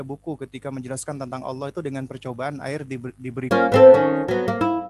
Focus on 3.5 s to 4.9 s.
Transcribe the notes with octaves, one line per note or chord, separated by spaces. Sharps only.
A#3 C#4 F4
B3 C4 A4
D#3 C#4
F#3 B3
A#3
E4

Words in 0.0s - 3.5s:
buku ketika menjelaskan tentang Allah itu dengan percobaan air diberi